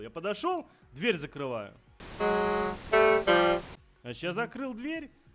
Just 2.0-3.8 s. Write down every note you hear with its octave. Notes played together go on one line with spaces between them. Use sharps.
F#3 G#3
G3 A3
F3 G3